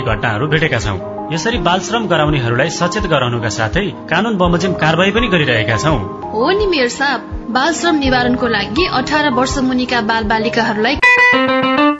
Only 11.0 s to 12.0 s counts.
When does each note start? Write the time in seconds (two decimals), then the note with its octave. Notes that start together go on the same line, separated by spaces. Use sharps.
11.03 B4
11.18 B4
11.34 C4
11.48 C4
11.63 C4
11.78 D4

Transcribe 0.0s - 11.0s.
घटनाहरू भेटेका छौँ। यसरी बाल श्रम गराउनेहरूलाई सचेत गराउनुका साथै कानून बमोजिम कारवाही पनि गरिरहेका छौँ। हो नि मेयर साहब बाल श्रम निवारणको लागि अठार वर्ष मुनिका बाल बालिकाहरूलाई